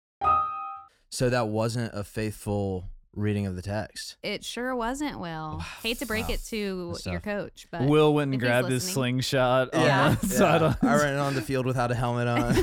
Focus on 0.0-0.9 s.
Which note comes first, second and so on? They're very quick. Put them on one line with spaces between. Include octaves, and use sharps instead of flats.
G5 D#6 E6